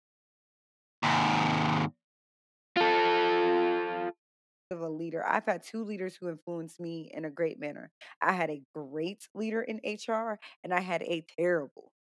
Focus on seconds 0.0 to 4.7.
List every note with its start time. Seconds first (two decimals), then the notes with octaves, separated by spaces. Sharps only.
1.04 D#2 G#2
2.77 F4 A4